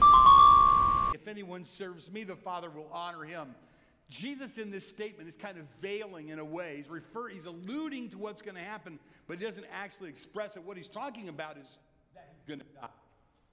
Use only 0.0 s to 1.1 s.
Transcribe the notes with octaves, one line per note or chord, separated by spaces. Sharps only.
D6
C6
C#6
D6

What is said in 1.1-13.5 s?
If anyone serves me, the Father will honor him. Jesus in this statement is kind of veiling in a way. He's, refer- he's alluding to what's going to happen, but he doesn't actually express it. What he's talking about is that he's going to die.